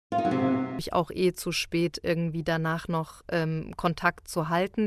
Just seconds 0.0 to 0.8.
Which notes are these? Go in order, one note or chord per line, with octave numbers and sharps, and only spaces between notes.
F4
D#4
F#3
C3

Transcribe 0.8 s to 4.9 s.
ich, auch eh zu spät, irgendwie danach noch ähm, Kontakt zu halten.